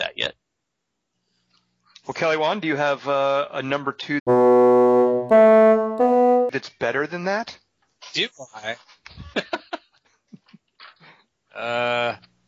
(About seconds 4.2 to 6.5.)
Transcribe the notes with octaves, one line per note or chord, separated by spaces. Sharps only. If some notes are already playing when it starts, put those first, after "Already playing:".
B2
A3
B3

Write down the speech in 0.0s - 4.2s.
that yet." Well, Kelly Wan, do you have uh, a number two